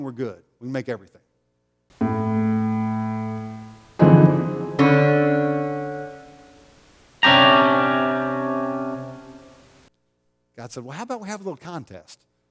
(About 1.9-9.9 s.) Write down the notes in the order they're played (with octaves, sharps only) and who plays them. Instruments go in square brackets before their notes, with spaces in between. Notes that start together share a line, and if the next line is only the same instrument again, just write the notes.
[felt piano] A2
D3 E3 F3 C4 D#4 G#4
[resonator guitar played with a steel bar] D3 C#4
[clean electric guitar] C3 C#4 D4 G4 A#5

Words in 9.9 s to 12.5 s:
God said, Well, how about we have a little contest?